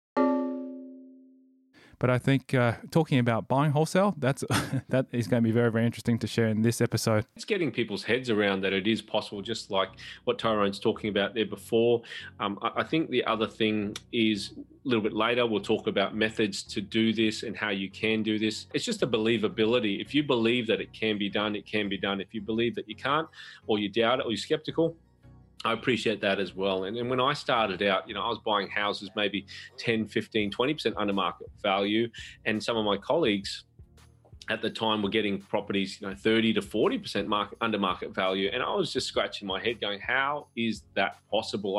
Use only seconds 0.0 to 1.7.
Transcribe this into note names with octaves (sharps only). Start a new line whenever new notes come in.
C4 F4 G#4 C#5 D5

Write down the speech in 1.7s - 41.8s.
But I think uh, talking about buying wholesale, that's that is going to be very very interesting to share in this episode. It's getting people's heads around that it is possible, just like what Tyrone's talking about there before. Um, I, I think the other thing is a little bit later we'll talk about methods to do this and how you can do this. It's just a believability. If you believe that it can be done, it can be done. If you believe that you can't, or you doubt it, or you're skeptical, I appreciate that as well. And, and when I started out, you know, I was buying houses maybe 10, 15, 20% under market value. And some of my colleagues at the time were getting properties, you know, 30 to 40% market, under market value. And I was just scratching my head going, how is that possible?